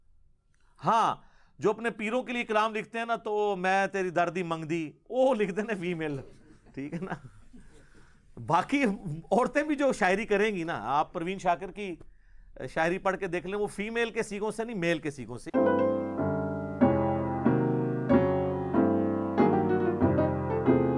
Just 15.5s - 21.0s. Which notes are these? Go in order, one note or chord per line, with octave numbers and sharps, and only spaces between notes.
G2 E3 A3 C4 C5
B4
C5
F#2 D3 G3
F2 C3 E3 G#3 C#5
C3 D#3 F#3 A#3
F2 C#3 F#3 C#5
G2 E3 A3 C4
G2 D#3 F#3 A#3 G#4
G4
F#4
F#4
F4
F2 C3 D#3 G3 C4 E4
D#4
A4
E2 C3 F3 A3 C4 G#4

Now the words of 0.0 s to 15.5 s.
ہاں جو اپنے پیروں کے لیے کلام لکھتے ہیں نا، تو میں تیری دردی منگ دی وہ لکھتے ہیں فیمیل ٹھیک ہے نا؟ باقی عورتیں بھی جو شاعری کریں گی نا، آپ پروین شاکر کی شاعری پڑھ کے دیکھ لیں، وہ فیمیل کے سیکھوں سے نہیں میل کے سیکھوں سے۔